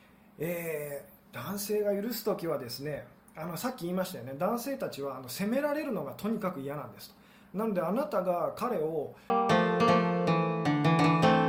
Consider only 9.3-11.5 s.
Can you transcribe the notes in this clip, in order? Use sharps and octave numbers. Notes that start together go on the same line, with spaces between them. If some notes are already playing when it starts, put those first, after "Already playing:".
Already playing: G3 A#3
F3 A3
A#3
F3 A3
E3
D3
E3
D3
E3
A3 C4